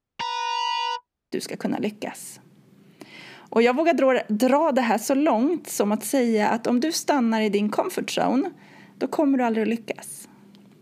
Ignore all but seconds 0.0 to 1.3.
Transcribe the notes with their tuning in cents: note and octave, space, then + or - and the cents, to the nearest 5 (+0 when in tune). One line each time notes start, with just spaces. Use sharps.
B4 -10 A#5 +0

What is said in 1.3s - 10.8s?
du ska kunna lyckas. Och jag vågar dra, dra det här så långt som att säga att om du stannar i din comfort zone då kommer du aldrig att lyckas.